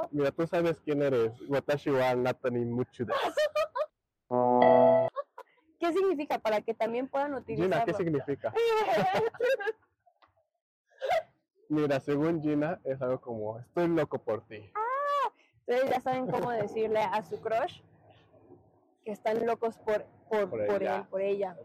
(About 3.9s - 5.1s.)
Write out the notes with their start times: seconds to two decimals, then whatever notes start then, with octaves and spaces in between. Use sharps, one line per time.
4.31 B2
4.62 E5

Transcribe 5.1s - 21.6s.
¿Qué significa? Para que también puedan Gina, utilizarlo. ¿qué significa? Mira, según Gina, es algo como, estoy loco por ti. Ustedes ya saben cómo decirle a su crush que están locos por, por, Por él, por ella.